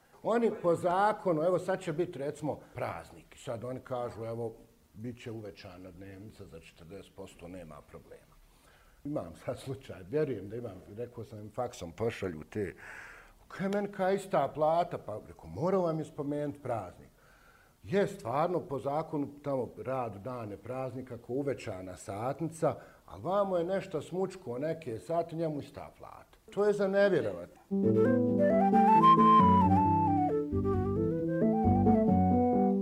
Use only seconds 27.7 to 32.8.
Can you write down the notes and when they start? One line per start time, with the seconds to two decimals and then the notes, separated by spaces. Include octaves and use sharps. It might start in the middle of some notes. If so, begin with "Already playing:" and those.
Already playing: G3
27.83 A2 A4
27.94 A4
28.05 B3 C5
28.28 G3
28.39 D5
28.50 G3 E5
28.61 G5
28.72 A3 G5
28.88 A5
28.95 E3
29.02 C6
29.17 A3 C6
29.39 F#2 B5
29.61 G2 A5
29.69 G5
29.77 A5
29.84 E3
30.07 D4 G5
30.17 F#5
30.29 D4 A4
30.51 G1 G4
30.63 G4
30.73 G1 F#4
30.85 G4
30.96 E3 A4
31.11 B4
31.19 E3
31.26 C5
31.41 A3 E5
31.53 G5
31.64 G1 F#5
31.75 G5
31.85 A3 F#5
31.95 E5
32.06 F#2 F#5
32.31 B3
32.53 G3